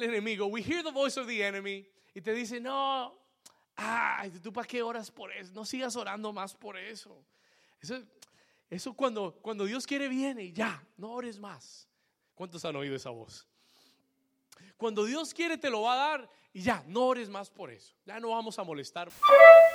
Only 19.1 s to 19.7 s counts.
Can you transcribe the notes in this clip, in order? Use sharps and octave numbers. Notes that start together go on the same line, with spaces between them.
D6
C#5
E5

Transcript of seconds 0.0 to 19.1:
enemigo, we hear the voice of the enemy, y te dice, no, ay, ¿tú para qué oras por eso? No sigas orando más por eso. Eso, eso cuando, cuando Dios quiere viene y ya, no ores más. ¿Cuántos han oído esa voz? Cuando Dios quiere te lo va a dar y ya, no ores más por eso. Ya no vamos a molestar